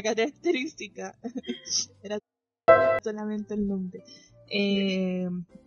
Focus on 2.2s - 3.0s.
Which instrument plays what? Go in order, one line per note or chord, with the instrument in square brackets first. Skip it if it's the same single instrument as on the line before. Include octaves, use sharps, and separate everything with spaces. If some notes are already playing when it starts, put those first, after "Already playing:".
[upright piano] C5 E5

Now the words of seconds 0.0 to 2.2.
característica. Era